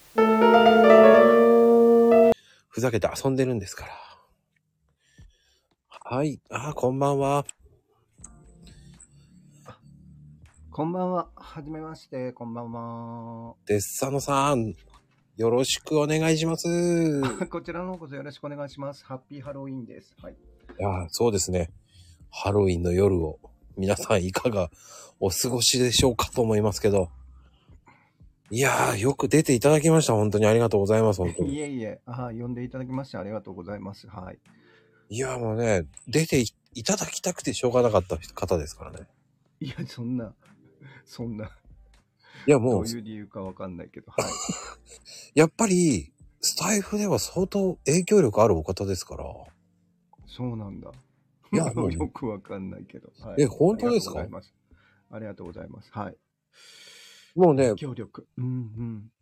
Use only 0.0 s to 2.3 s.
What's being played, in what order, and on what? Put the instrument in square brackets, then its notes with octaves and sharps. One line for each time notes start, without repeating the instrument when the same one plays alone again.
[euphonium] A3 [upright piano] A4
[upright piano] A#4
F5
F5
D5
E5
C#5
[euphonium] A#3 [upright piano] D5
[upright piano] E5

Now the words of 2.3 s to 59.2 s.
ふざけて遊んでるんですから。はい。あ、こんばんは。こんばんは。はじめまして。こんばんは。デッサノさん、よろしくお願いします。い こちらの方こそよろしくお願いします。ハッピーハロウィンです。はい。や、そうですね。ハロウィンの夜を、皆さんいかがお過ごしでしょうかと思いますけど。いやー、よく出ていただきました。本当にありがとうございます。本当いに。えいえ、あ呼んでいただきましてありがとうございます。はい。いや、もうね、出ていいただきたくてしょうがなかった方ですからね。いや、そんな、そんな、いや、もうどう、いう理由かわかんないけど、はい。やっぱり、スタイフでは相当影響力あるお方ですから。そうなんだ。いや もうよくわかんないけど。はい、え本当ですか？ありがとうございます。ありがとうございます。はい。もうね、協力。うんうん。